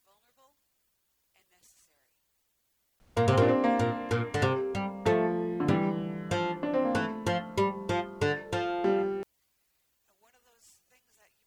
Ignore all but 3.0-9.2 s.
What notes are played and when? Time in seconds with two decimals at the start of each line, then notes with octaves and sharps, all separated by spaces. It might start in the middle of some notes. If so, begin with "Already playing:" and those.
3.16 A#2 A#3
3.28 C3 C4
3.37 A#2 D4
3.48 C4
3.64 A#3
3.79 A#2
4.11 A#2
4.34 D3
4.42 C3
4.75 G3
5.06 F3 A3
5.60 D3
5.68 E3 G3
6.31 F3
6.63 D4
6.74 C4
6.85 A#3
6.95 E3 A3
7.27 F3
7.58 G3
7.89 F3
8.21 D3
8.53 F3
8.84 G3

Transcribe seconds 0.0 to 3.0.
vulnerable and necessary.